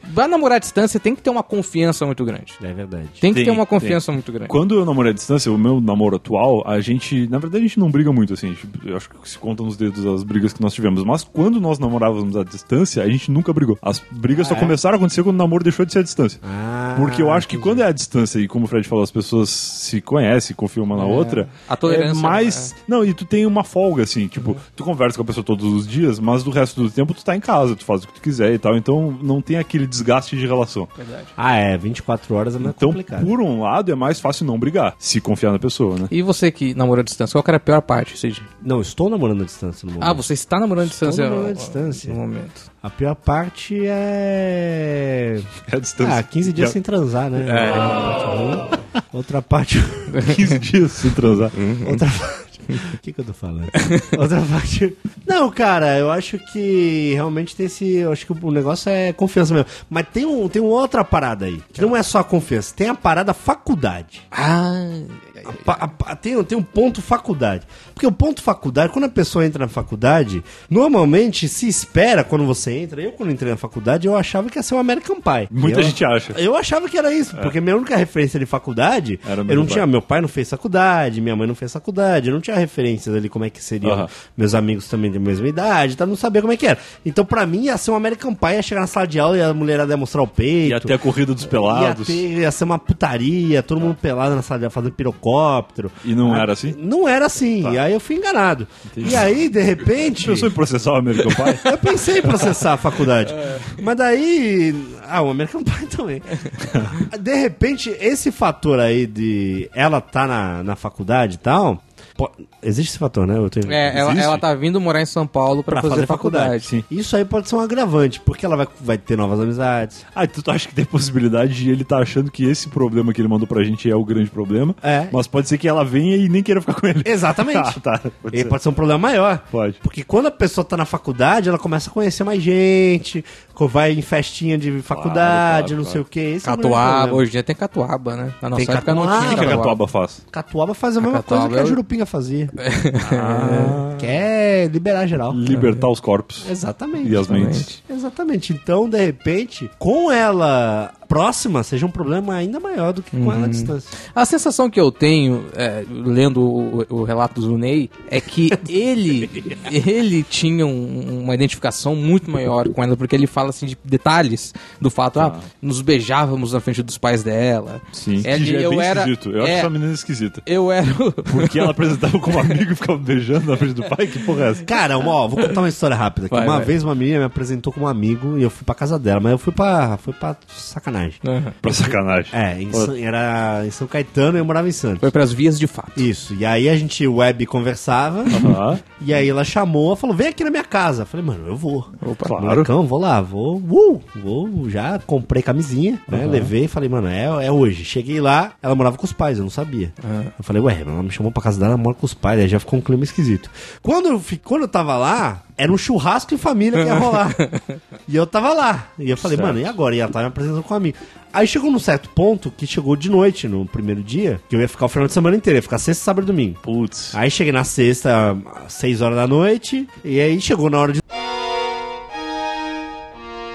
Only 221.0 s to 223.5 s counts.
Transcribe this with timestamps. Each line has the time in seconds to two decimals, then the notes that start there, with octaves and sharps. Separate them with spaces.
221.10 B3 F#4 A#4 F5
222.12 D#4 A#4 D#5 G#5
223.14 A#3 F4 A#4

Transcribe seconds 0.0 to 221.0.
Vai namorar à distância, tem que ter uma confiança muito grande. É verdade. Tem que Tem, ter uma tem. confiança muito grande. Quando eu namorei à distância, o meu namoro atual, a gente. Na verdade, a gente não briga muito, assim. gente- eu acho que se conta nos dedos as brigas que nós tivemos. Mas quando nós namorávamos à distância, a gente nunca brigou. As brigas só começaram a acontecer quando o namoro deixou de ser à distância. Ah, Porque eu acho que quando é à distância, e como o Fred falou, as pessoas se conhecem, confiam uma na outra. A tolerância, É mais. Não, e tu tem uma folga, assim. Tipo, tu conversa com a pessoa todos os dias, mas do resto do tempo tu tá em casa, tu faz o que tu quiser e tal. Então não tem aquele desgaste de relação. Verdade. Ah, é, 24 horas é mais Então, complicado. por um lado, é mais fácil não brigar, se confiar na pessoa, né? E você que namorou à distância, qual que era a pior parte, Cid? Não, estou namorando à distância no momento. Ah, você está namorando à distância? namorando à distância. No momento. A pior parte é... É a distância. Ah, 15 dias É. sem transar, né? É. Outra parte... 15 dias sem transar. Outra parte... O que, que eu tô falando? Outra parte. Não, cara, eu acho que realmente tem esse. Eu acho que o negócio é confiança mesmo. Mas tem, um, tem uma outra parada aí. Que não é só a confiança, tem a parada faculdade. Ah, Tem, tem um ponto faculdade. Porque o ponto faculdade, quando a pessoa entra na faculdade, normalmente se espera quando você entra. Eu, quando entrei na faculdade, eu achava que ia ser um American Pie. Muita Eu- gente acha. Eu achava que era isso, porque minha única referência de faculdade, Era o eu não American tinha, meu pai não fez faculdade, minha mãe não fez faculdade, eu não tinha referências ali como é que seriam Aham. meus amigos também de mesma idade, tá? Não sabia como é que era. Então pra mim ia ser um American Pie, ia chegar na sala de aula e a mulherada ia mostrar o peito. E até a corrida dos pelados. Ia, ter- ia ser uma putaria, todo mundo pelado na sala de aula fazendo pirocóptero. E não Aí- era assim? Não era assim, e aí eu fui enganado. E aí, de repente... Pensou em processar o American Pie? Eu pensei em processar a faculdade. Mas daí. Ah, o American Pie também. De repente, esse fator aí de ela tá na, na faculdade e tal. Existe esse fator, né? Eu tenho... é, ela, ela tá vindo morar em São Paulo pra, Pra fazer, faculdade. Sim. Isso aí pode ser um agravante, porque ela vai, vai ter novas amizades. Ah, tu tu acha que tem possibilidade de ele tá achando que esse problema que ele mandou pra gente é o grande problema? É. Mas pode ser que ela venha e nem queira ficar com ele. Exatamente. Ah, tá. Pode E ser. pode ser um problema maior. Pode. Porque quando a pessoa tá na faculdade, ela começa a conhecer mais gente, vai em festinha de faculdade, claro, não claro. sei o que. Esse é o Catuaba, hoje em dia tem catuaba, né? Na nossa Tem época não catuaba. tinha O que que a catuaba. Catuaba faz? Catuaba faz a mesma Catuaba coisa que a é o- Jurupinga fazia. Ah, quer liberar geral. Libertar os corpos. Exatamente. E as mentes. Exatamente. Então, de repente, com ela próxima, seja um problema ainda maior do que com Uhum. ela à distância. A sensação que eu tenho, é, lendo o, o relato do Zunei, é que ele ele tinha um- uma identificação muito maior com ela, porque ele fala assim de detalhes do fato, ah, nos beijávamos na frente dos pais dela. Sim. Que já é eu bem era- esquisito. Eu acho é. essa menina esquisita. Eu era. Porque ela apresentava como amigo e ficava beijando na frente do pai? Que porra é essa? Cara, uma, ó, vou contar uma história rápida. Vai, uma vai. vez uma menina me apresentou como amigo e eu fui pra casa dela, mas eu fui pra, fui pra sacanagem. Pra sacanagem. É, em era em São Caetano e eu morava em Santos. Foi pras vias de fato. Isso, e aí a gente web conversava, Aham. e aí ela chamou, falou, vem aqui na minha casa. Eu falei, mano, eu vou. Opa. Claro. Molecão, vou lá, vou, uh, vou, já comprei camisinha, né, levei, falei, mano, é, é hoje. Cheguei lá, ela morava com os pais, eu não sabia. Eu falei, ué, ela me chamou pra casa dela, ela mora com os pais, aí já ficou um clima esquisito. Quando eu, quando eu tava lá, era um churrasco em família que ia rolar. e eu tava lá, e eu falei, Certo. mano, e agora? E ela tava me apresentando com um amigo. Dormir. Aí chegou num certo ponto que chegou de noite no primeiro dia, que eu ia ficar o final de semana inteiro, ia ficar sexta, sábado e domingo. Putz. Aí cheguei na sexta, às 6 horas da noite, e aí chegou na hora de